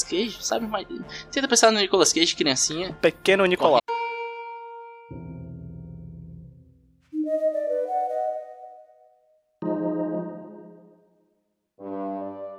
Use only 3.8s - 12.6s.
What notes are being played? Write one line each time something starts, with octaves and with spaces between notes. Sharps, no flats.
A#4
B1 E2 C3
D#4
D#5
D#5
D5
B4
F#5
D#5
F3 G#3 D#4
G2
D5